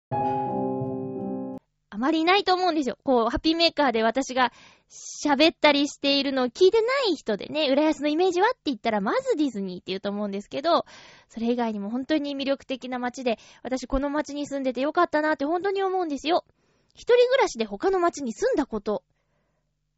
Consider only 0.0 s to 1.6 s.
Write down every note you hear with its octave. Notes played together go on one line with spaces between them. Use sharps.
C3 G#5
G3 C4
C3
G3 C4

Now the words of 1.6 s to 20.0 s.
あまりいないと思うんですよ。こう、ハッピーメーカーで私が喋ったりしているのを聞いてない人でね、浦安のイメージはって言ったら、まずディズニーって言うと思うんですけど、それ以外にも本当に魅力的な街で、私この街に住んでてよかったなって本当に思うんですよ。一人暮らしで他の街に住んだこと、